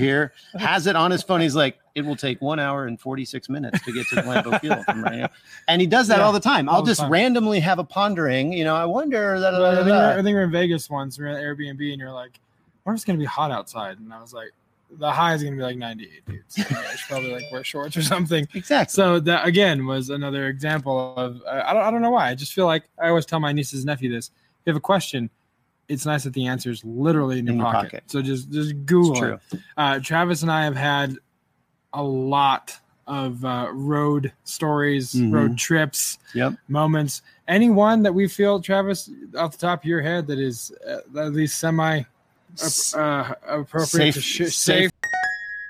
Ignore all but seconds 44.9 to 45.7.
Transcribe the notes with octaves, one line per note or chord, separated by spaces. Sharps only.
A#6
F#5
G#6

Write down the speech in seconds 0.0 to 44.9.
here has it on his phone. He's like, it will take one hour and 46 minutes to get to Lambeau Field. from right here." And he does that Yeah, all the time. I'll just time. randomly have a pondering, you know, I wonder that. I think, we're, I think we're in Vegas once. We're at Airbnb, and you're like, "What if it's gonna be hot outside?" And I was like, "The high is gonna be like 98, dude. So I should probably like wear shorts or something." Exactly. So that again was another example of uh, I don't I don't know why. I just feel like I always tell my nieces and nephew this: if you have a question, it's nice that the answer is literally in your, In your pocket. pocket. So just just Google it. Uh, Travis and I have had a lot of uh, road stories, Mhm. road trips, Yep. moments. Anyone that we feel, Travis, off the top of your head, that is uh, at least semi uh, appropriate safe, to sh- safe,